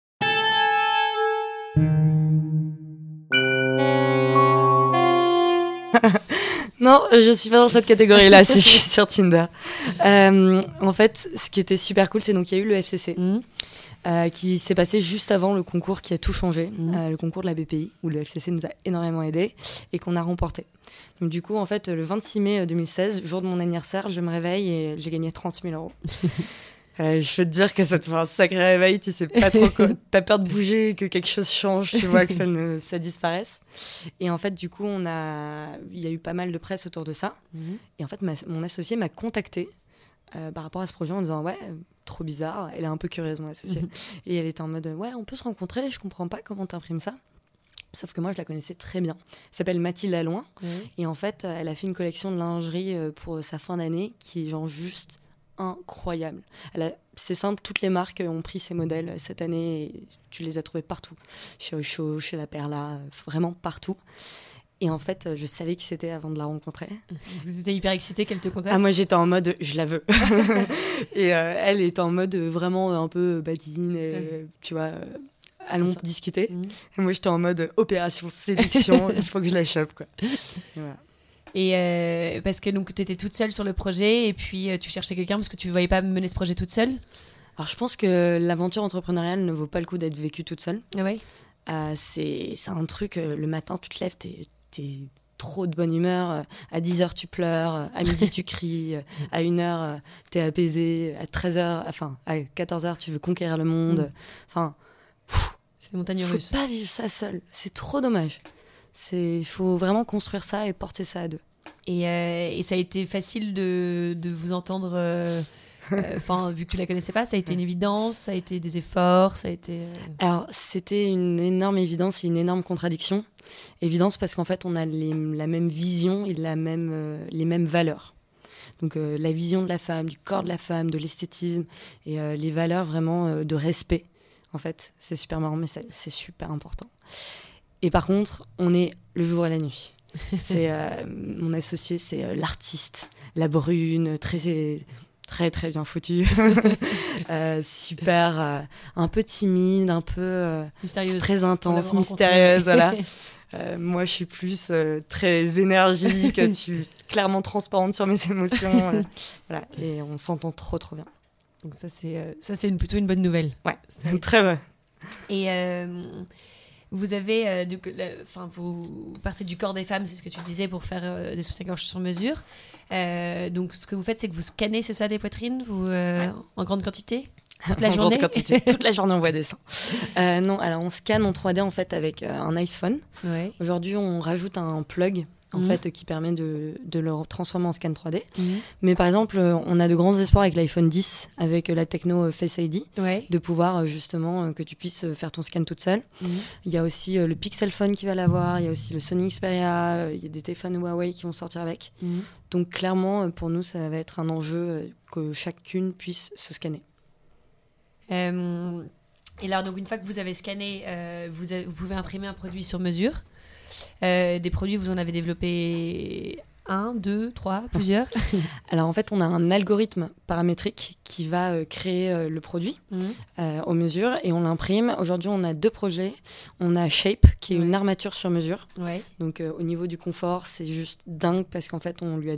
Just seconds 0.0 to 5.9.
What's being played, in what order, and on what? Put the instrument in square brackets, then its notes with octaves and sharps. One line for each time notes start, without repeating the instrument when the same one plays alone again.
[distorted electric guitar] A4 [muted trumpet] G#5
[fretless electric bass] D#3
[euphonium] C3 [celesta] F#6 D7 F#7
[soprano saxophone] C#4
[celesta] C#6
[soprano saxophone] F4 [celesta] F#5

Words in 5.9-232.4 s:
Non, je suis pas dans cette catégorie-là, si je suis sur Tinder. Euh, en fait, ce qui était super cool, c'est donc il y a eu le FCC. Euh, qui s'est passé juste avant le concours qui a tout changé, Mhm. euh, le concours de la BPI, où le FCC nous a énormément aidé et qu'on a remporté. Donc du coup, en fait, le 26 mai 2016, jour de mon anniversaire, je me réveille et j'ai gagné 30 000 euros. Euh, je peux te dire que ça te fait un sacré réveil, tu sais pas trop quoi. T'as peur de bouger, que quelque chose change, tu vois, que ça, ne, ça disparaisse. Et en fait, du coup, on a, il y a eu pas mal de presse autour de ça. Mhm. Et en fait, ma- mon associé m'a contacté euh, par rapport à ce projet en disant Ouais, trop bizarre. Elle est un peu curieuse, mon associée. Mhm. Et elle était en mode Ouais, on peut se rencontrer, je comprends pas comment t'imprimes ça. Sauf que moi, je la connaissais très bien. Elle s'appelle Mathilde Laloin. Ouais. Et en fait, euh, elle a fait une collection de lingerie euh, pour sa fin d'année qui est genre juste incroyable. C'est simple, toutes les marques ont pris ces modèles cette année et tu les as trouvés partout. Chez Osho, chez La Perla, vraiment partout. Et en fait, euh, je savais qui c'était avant de la rencontrer. Vous étiez hyper excité qu'elle te contacte Ah, moi j'étais en mode je la veux. et euh, elle était en mode euh, vraiment un peu badine, et, euh, tu vois, euh, allons discuter. Mhm. Et moi j'étais en mode euh, opération séduction, il faut que je la chope quoi. Et voilà. Et euh, parce que donc tu étais toute seule sur le projet et puis euh, tu cherchais quelqu'un parce que tu ne voyais pas mener ce projet toute seule. Alors je pense que l'aventure entrepreneuriale ne vaut pas le coup d'être vécue toute seule. Ah ouais? Euh, c'est c'est un truc, euh, le matin tu te lèves, t'es trop de bonne humeur, euh, à 10h tu pleures, euh, à midi tu cries, euh, à 1h t'es apaisé, à 13h, enfin à 14h tu veux conquérir le monde. Mm. Enfin, C'est montagne faut russe. pas vivre ça seul, c'est trop dommage. Il faut vraiment construire ça et porter ça à deux. Et, euh, et ça a été facile de, de vous entendre. euh, euh, Enfin, vu que tu la connaissais pas, ça a été une évidence, ça a été des efforts, ça a été. euh, Alors, c'était une énorme évidence et une énorme contradiction. Évidence parce qu'en fait, on a les- la même vision et la même, euh, les mêmes valeurs. Donc, euh, la vision de la femme, du corps de la femme, de l'esthétisme et les valeurs vraiment de respect. En fait, c'est super marrant, mais c'est super important. Et par contre, on est le jour et la nuit. C'est mon associé, c'est l'artiste, la brune, très très très bien foutue, Euh, super, euh, un peu timide, un peu euh, mystérieuse. très intense, mystérieuse, voilà. Moi, je suis plus très énergique, tu clairement transparente sur mes émotions, voilà. Et on s'entend trop trop bien. Donc ça c'est ça c'est une- plutôt une bonne nouvelle. Ouais, très vrai. Et vous avez, euh, du coup, le- enfin, vous partez du corps des femmes, c'est ce que tu disais, pour faire euh, des soutiens-gorge sur mesure. Euh, donc, ce que vous faites, c'est que vous scannez, c'est ça, des poitrines, vous, euh, en grande quantité, toute la En grande journée? quantité. Toute la journée, on voit des seins. Non, alors on scanne en 3D en fait avec un iPhone. Ouais. Aujourd'hui, on rajoute un plug en Mhm. fait qui permet de, de le transformer en scan 3D. Mhm. Mais par exemple, euh, on a de grands espoirs avec l'iPhone 10, avec euh, la techno euh, Face ID, Ouais. de pouvoir justement que tu puisses faire ton scan toute seule. Mhm. Il y a aussi le Pixel Phone qui va l'avoir, il y a aussi le Sony Xperia, il y a des téléphones Huawei qui vont sortir avec. Donc clairement, pour nous, ça va être un enjeu que chacune puisse se scanner. Euh, et alors, donc, une fois que vous avez scanné, euh, vous, avez- vous pouvez imprimer un produit sur mesure. Euh, des produits, vous en avez développé un, deux, trois, plusieurs. Alors en fait, on a un algorithme paramétrique qui va euh, créer euh, le produit Mhm. euh, aux mesures et on l'imprime. Aujourd'hui, on a deux projets. On a Shape, qui est Ouais. une armature sur mesure. Ouais. Donc euh, au niveau du confort, c'est juste dingue parce qu'en fait, on lui a